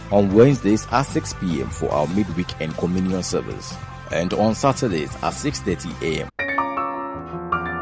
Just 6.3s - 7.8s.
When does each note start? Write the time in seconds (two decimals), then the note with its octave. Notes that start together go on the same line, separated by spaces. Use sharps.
6.39 C#4 A#6 D7
6.48 A6 C#7
6.58 F4 A#5 D6
6.77 F4 C#6 E6
6.95 F4
7.14 E2
7.33 F3
7.52 E2 D6 F6
7.66 A6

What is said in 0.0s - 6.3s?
On Wednesdays at 6 p.m. for our midweek and communion service. And on Saturdays at 6.30 a.m.